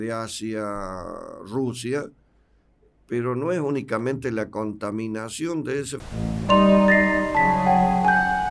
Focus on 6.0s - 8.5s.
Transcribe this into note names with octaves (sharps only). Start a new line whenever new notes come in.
A1
G3 D#4 D5 C6 F7
A6 A#6 C7
C#3 F#3 G#4 A5 B6
F#5 G5
F#5 G#5 G6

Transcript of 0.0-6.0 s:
de Asia, Rusia, pero no es únicamente la contaminación de ese